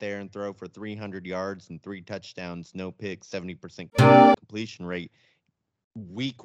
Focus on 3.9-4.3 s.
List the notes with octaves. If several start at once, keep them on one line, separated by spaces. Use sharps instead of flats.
C3 A#3 D4 A#4 D5